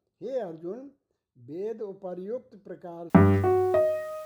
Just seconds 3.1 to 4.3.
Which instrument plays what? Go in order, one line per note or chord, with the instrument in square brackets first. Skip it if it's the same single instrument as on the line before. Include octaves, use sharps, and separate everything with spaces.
[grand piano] G2
F#4
D#5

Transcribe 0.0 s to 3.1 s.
हे अर्जुन, वेद उपर्युक्त प्रकार